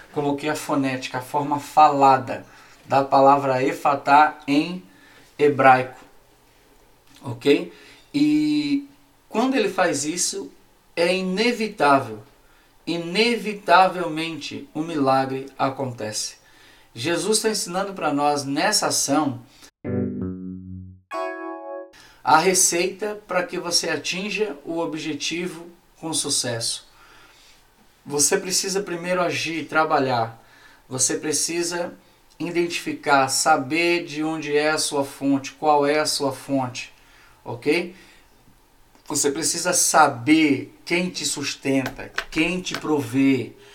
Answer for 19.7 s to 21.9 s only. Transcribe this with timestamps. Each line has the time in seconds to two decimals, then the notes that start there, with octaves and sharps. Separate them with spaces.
19.85 G2 B2 D3
20.22 F#2
21.11 E4 F#4 C#5 G#5